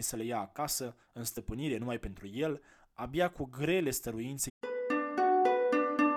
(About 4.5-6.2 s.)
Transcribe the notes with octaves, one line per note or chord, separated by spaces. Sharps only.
B4
D4
F#4
B4
D4
D4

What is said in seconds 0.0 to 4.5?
să le ia acasă, în stăpânire numai pentru el, abia cu grele stăruințe